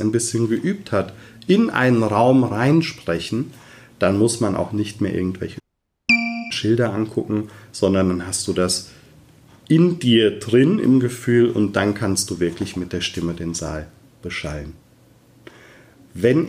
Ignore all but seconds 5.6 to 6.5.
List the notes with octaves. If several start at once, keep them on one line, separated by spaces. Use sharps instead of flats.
A#3 D7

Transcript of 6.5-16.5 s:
Schilder angucken, sondern dann hast du das in dir drin im Gefühl und dann kannst du wirklich mit der Stimme den Saal beschallen. Wenn